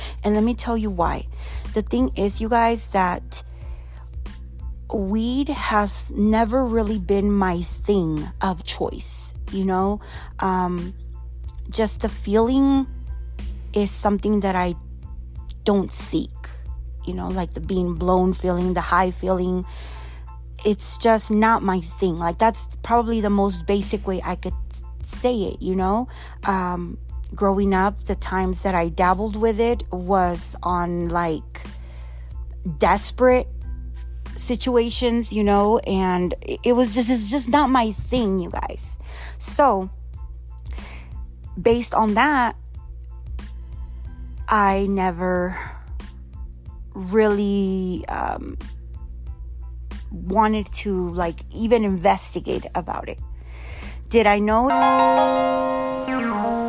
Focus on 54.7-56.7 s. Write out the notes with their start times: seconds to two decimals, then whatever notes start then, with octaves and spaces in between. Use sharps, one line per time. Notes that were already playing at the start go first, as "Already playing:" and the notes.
Already playing: C4 F5 A#5
54.81 G#5 C6
54.99 F5 A#5
55.17 D#5 G#5
55.36 F5
56.08 C4
56.19 A#3
56.31 G#3
56.44 A#3